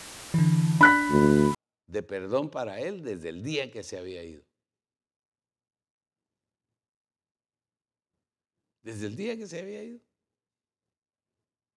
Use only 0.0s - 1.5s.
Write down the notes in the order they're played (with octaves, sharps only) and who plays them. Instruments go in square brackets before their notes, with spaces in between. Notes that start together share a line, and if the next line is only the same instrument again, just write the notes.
[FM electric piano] D3 E3
[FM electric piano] D4 [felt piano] B5 F#6 B6
[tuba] D2